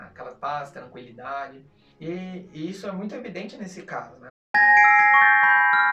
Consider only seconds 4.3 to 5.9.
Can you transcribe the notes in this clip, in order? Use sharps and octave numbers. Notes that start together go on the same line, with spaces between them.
G#5 G#6 A#6
C7 D7
E6
G#6 A#6
C#6
G6 A6
B5 G6
F6